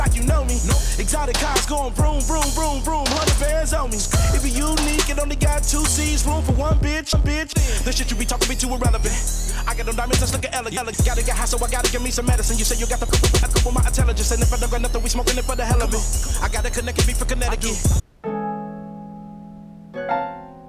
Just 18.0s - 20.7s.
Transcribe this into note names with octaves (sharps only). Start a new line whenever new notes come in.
E3 G#3 C#4 A4
B2 C#5 F#6
C4 F5 A5 A#5